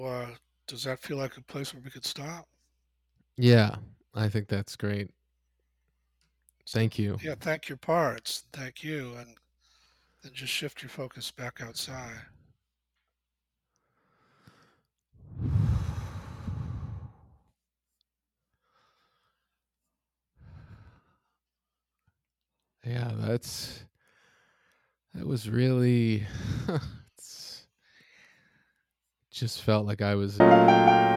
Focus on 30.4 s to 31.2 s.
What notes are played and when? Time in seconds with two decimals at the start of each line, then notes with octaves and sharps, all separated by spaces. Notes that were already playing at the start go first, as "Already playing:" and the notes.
Already playing: A#2 F#3 A3 C#4 F4 D#5
30.51 F5
30.68 G5
30.87 G5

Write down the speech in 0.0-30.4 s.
uh, does that feel like a place where we could stop? Yeah, I think that's great. Thank you. Yeah, thank your parts. Thank you. And then just shift your focus back outside. Yeah, that's that was really it's just felt like I was